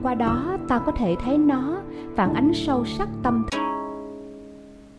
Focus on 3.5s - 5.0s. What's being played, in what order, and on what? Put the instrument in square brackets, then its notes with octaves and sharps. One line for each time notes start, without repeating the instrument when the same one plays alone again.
[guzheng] G#3 C#4 D#4 E4 G#5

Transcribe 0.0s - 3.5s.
qua đó ta có thể thấy nó phản ánh sâu sắc tâm